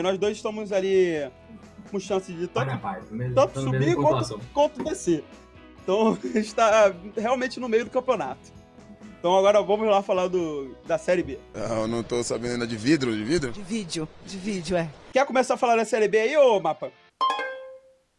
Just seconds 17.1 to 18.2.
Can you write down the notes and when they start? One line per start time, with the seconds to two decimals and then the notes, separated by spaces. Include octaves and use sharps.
17.21 C6
17.30 G#5
17.39 C5